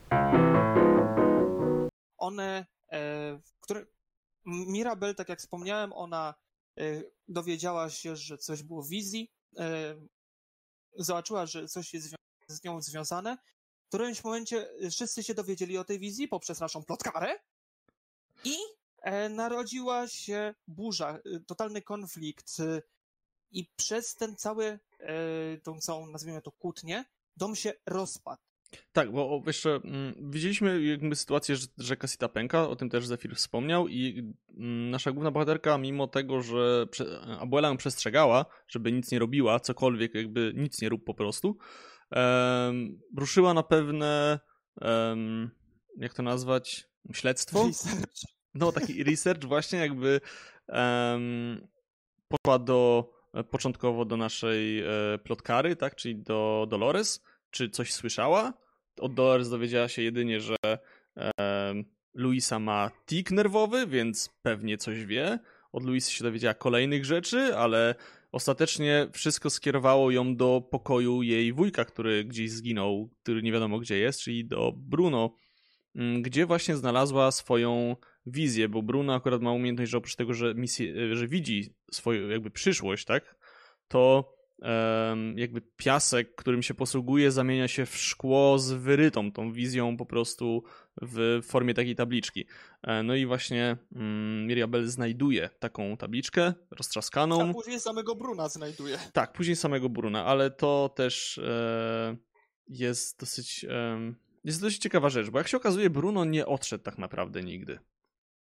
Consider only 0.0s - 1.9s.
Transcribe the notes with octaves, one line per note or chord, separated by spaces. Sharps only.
C#2
C3 E3
A2
F3 G#3 B3 D#4
A2
F3 G#3 B3 D#4
F#2
D#3 F#3 B3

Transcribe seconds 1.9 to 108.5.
One, e, które Mirabel, tak jak wspomniałem, ona dowiedziała się, że coś było w wizji, zobaczyła, że coś jest z nią związane. W którymś momencie wszyscy się dowiedzieli o tej wizji poprzez naszą plotkarę i E, narodziła się burza, e, totalny konflikt e, i przez ten cały, tą całą, nazwijmy to kłótnię, dom się rozpadł. Tak, bo jeszcze mm, widzieliśmy jakby sytuację, że, że Casita pęka, o tym też Zephyr wspomniał i mm, nasza główna bohaterka, mimo tego, że prze, Abuela ją przestrzegała, żeby nic nie robiła, cokolwiek, jakby nic nie rób po prostu, um, ruszyła na pewne, jak to nazwać, śledztwo? Research no taki research właśnie jakby um, poszła do początkowo do naszej e, plotkary, tak, czyli do Dolores, czy coś słyszała. Od Dolores dowiedziała się jedynie, że Luisa ma tik nerwowy, więc pewnie coś wie. Od Luisy się dowiedziała kolejnych rzeczy, ale ostatecznie wszystko skierowało ją do pokoju jej wujka, który gdzieś zginął, który nie wiadomo gdzie jest, czyli do Bruno, Mm, gdzie właśnie znalazła swoją wizję, bo Bruno akurat ma umiejętność, że oprócz tego, że, misję, że widzi swoją jakby przyszłość, tak, to um, jakby piasek, którym się posługuje, zamienia się w szkło z wyrytą tą wizją po prostu w formie takiej tabliczki. E, no i właśnie um, Miriabel znajduje taką tabliczkę roztrzaskaną. A później samego Bruna znajduje. Tak, później samego Bruna, ale to też e, jest dosyć... E, jest dość ciekawa rzecz, bo jak się okazuje, Bruno nie odszedł tak naprawdę nigdy.